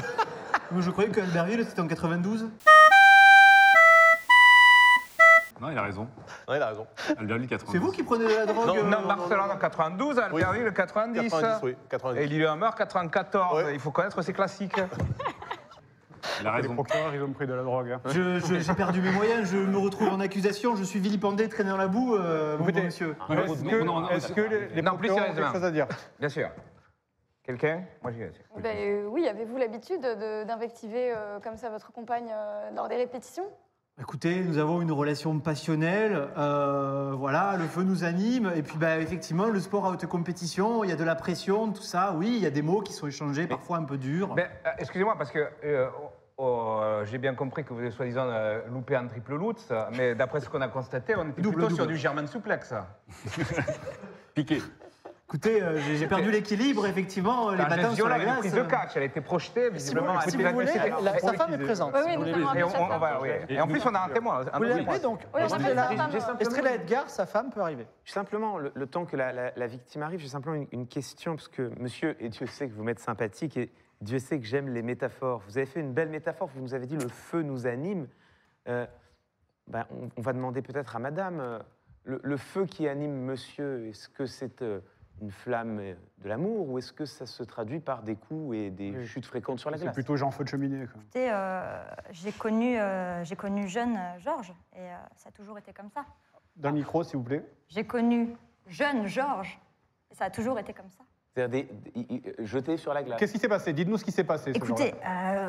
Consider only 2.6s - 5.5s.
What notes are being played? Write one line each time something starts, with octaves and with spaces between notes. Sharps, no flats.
D#5
G5
E5
B5
E5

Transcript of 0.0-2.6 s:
Je croyais que Albertville, c'était en 92.